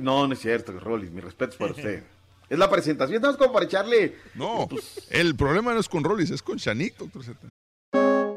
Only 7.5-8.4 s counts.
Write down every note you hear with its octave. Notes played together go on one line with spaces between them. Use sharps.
G#3 C4 C#5